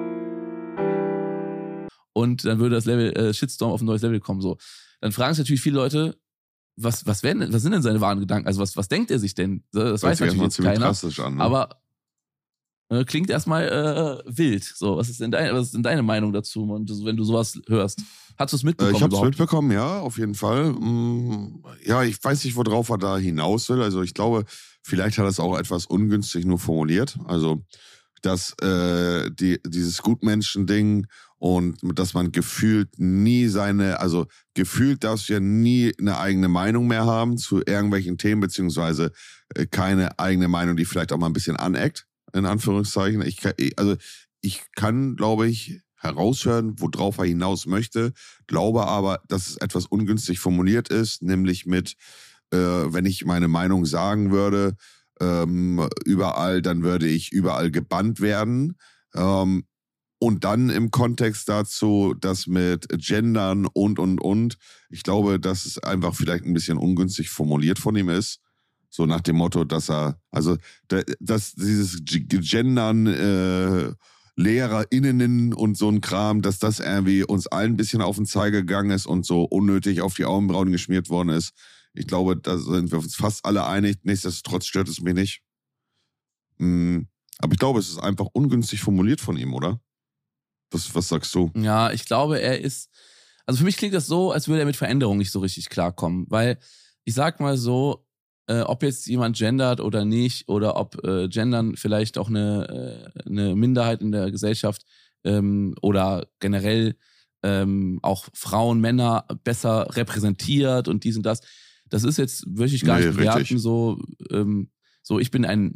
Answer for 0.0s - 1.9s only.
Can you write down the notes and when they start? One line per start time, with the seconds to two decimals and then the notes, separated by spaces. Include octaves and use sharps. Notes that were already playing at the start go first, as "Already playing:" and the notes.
Already playing: F3 A#3 E4
0.77 E3 G3 D4 G4